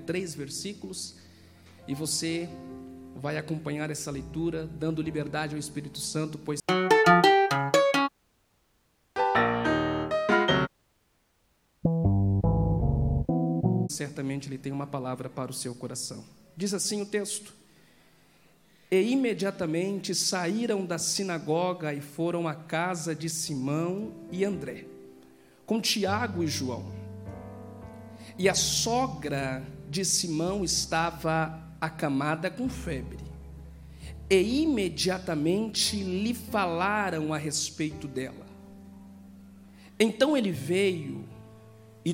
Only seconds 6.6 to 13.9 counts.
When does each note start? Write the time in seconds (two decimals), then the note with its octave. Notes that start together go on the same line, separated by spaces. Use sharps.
6.69 F#3
6.91 A4
7.06 F3
7.24 G4
7.51 C#3
7.74 C#5
7.94 C#4
9.16 G4 B4 A5
9.35 A#1 A#3 E6 A6 A#6
9.64 D#1 D#4 G6
10.11 D#5
10.29 G#3 F4 F#5 B5 F6 A#6
10.48 D2 C3 F#3 A#6 G7
11.85 E3
12.03 G1 G2 G3
12.44 G#1 D2 G#2 E3
12.78 F1 C#2 A#2 C#3
13.29 E3 B3 C4
13.63 A#2 E3 F#3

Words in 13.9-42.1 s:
certamente ele tem uma palavra para o seu coração. Diz assim o texto: E imediatamente saíram da sinagoga e foram à casa de Simão e André, com Tiago e João. E a sogra de Simão estava acamada com febre. E imediatamente lhe falaram a respeito dela. Então ele veio e